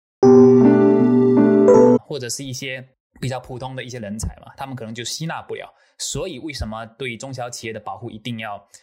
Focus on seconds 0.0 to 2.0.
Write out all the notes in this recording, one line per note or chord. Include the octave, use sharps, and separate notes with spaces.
B2 G4
A3 D4
B2
A3 D4
B4
B2 A4